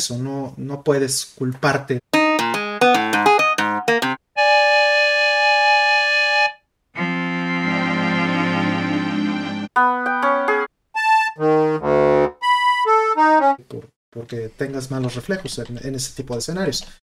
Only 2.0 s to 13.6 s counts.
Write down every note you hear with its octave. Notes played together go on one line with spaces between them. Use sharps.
D#4
A#2
G#3
B3
A2
G#2
G#4
D#5
G#2
A#3
C3
D5 G#5
F3 C4
G#2 D4 G5
B3
G5
C#4
G#4
A5
D#3
D2
B5
A4
D#4
C#4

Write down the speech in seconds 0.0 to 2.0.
eso. No, no puedes culparte